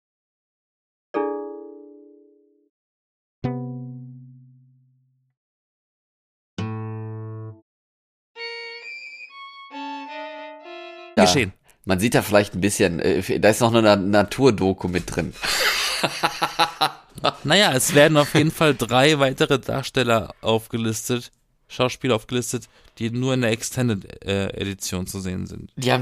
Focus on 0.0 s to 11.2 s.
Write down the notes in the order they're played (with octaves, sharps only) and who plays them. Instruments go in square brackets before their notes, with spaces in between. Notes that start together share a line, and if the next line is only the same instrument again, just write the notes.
[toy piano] D4 E4 G#4 A4 D5
[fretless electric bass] C3 B3
[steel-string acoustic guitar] A2
[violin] A#4 C#7
D7 D#7
C#6
C#4 A5
D4 D#5
F4 E5